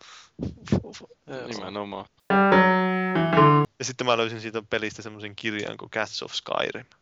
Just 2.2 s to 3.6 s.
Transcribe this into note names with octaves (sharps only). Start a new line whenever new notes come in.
G3
F#3
E3
E3
D3